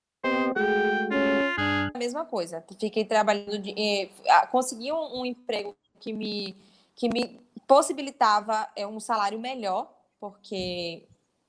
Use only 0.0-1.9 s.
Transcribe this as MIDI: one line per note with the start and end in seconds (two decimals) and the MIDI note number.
0.24 0.52 59
0.24 0.55 60
0.24 0.52 67
0.24 0.47 72
0.24 0.52 75
0.56 1.41 56
0.56 1.41 57
0.56 1.41 66
0.56 0.90 68
0.56 1.04 79
1.11 1.48 61
1.11 1.55 65
1.58 1.89 43
1.58 1.86 62
1.58 1.83 68
1.58 1.89 89
1.58 1.89 90